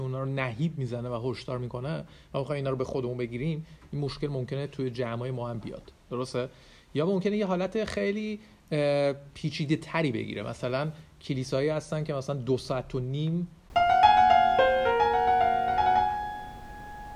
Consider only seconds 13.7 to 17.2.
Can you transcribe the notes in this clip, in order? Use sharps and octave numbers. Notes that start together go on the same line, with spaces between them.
F5
F#5
G#5
F#5
F5
C5
A#4
G#5
F#5
F#5
F5
F#5
G#5
F#5
G#5